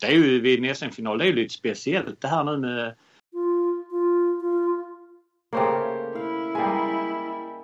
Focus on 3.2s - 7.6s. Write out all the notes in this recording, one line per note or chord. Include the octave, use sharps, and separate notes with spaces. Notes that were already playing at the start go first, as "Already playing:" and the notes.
F4
F4
F4
C#3 A3 A#3 G4 C5 C#5
E4 F5
G3 G#3 A#3 G#5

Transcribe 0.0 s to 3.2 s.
är ju vid en SM-final. Det är ju lite speciellt det här nu med